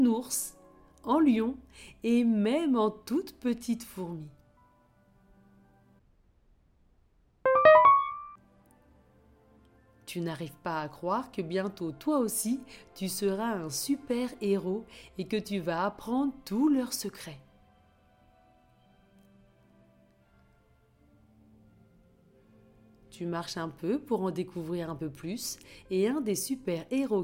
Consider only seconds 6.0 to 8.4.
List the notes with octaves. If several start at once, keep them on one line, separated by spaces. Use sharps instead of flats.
C5
D6
D#5
B5
C#6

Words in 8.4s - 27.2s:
Tu n'arrives pas à croire que bientôt toi aussi tu seras un super héros et que tu vas apprendre tous leurs secrets. Tu marches un peu pour en découvrir un peu plus, et un des super-héros